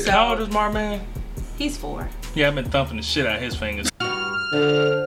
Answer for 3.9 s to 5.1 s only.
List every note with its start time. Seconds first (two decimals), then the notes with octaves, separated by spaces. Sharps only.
4.00 G2 F#4 F6
4.53 D3 F3